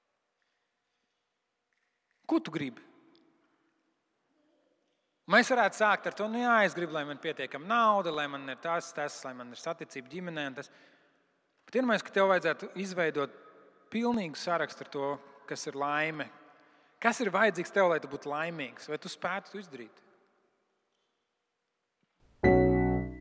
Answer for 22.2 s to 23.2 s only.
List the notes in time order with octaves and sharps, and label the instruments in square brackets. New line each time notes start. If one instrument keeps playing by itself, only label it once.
[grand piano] B1 F#3 C#4 F#4 B6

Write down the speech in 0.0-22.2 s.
Ko tu gribi? Mēs varētu sākt ar to, nu, jā, es gribu, lai man ir pietiekama nauda, lai man ir tas, tas, lai man ir saticība ģimenē. Bet iedomājieties, ka tev vajadzētu izveidot pilnīgu sarakstu ar to, kas ir laime. Kas ir vajadzīgs tev, lai tu būtu laimīgs? Vai tu spētu to izdarīt?